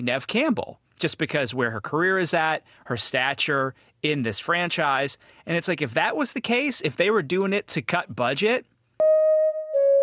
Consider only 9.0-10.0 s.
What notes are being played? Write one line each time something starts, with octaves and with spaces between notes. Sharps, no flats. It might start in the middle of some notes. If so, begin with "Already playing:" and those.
Already playing: D#5
C#5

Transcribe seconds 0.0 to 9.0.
Neve Campbell just because where her career is at, her stature in this franchise. And it's like if that was the case, if they were doing it to cut budget,